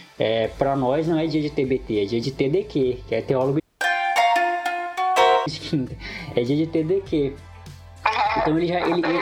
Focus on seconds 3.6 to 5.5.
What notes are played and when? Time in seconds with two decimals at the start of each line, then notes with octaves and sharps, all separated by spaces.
3.81 F4 G5
4.16 F5 A#5 C#6
4.36 F4
4.66 F4
4.97 F#4
5.16 F#4 A#4 C5 E5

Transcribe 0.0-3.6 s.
é, pra nós não é dia de TBT, é dia de TDQ, que é teólogo